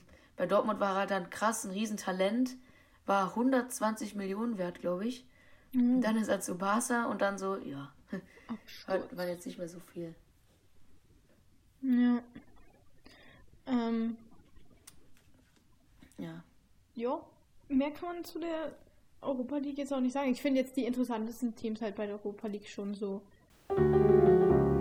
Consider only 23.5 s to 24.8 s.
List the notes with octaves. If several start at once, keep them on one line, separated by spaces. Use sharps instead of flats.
G4
D2 F#4
G4
G#3
F#4
F4
F3 F#4
G4
C#2 F#4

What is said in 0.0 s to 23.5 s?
Bei Dortmund war er dann krass, ein Riesentalent. War 120 Millionen wert, glaube ich. Mhm. Und dann ist er zu Barca und dann so, ja. Absturz. War jetzt nicht mehr so viel. Ja. Ähm, Ja. ja, mehr kann man zu der Europa League jetzt auch nicht sagen. Ich finde jetzt die interessantesten Teams halt bei der Europa League schon so